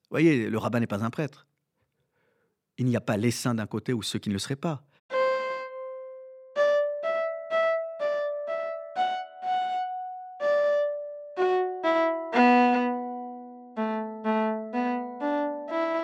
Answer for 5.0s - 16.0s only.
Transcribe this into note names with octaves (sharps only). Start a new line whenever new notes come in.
C5
D5
E5
E5
D5
E5
F#5
F#5
D5
F#4
E4
B3
A3
A3
B3
D4
E4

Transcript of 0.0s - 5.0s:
Vous voyez, le rabbin n'est pas un prêtre. Il n'y a pas les saints d'un côté ou ceux qui ne le seraient pas.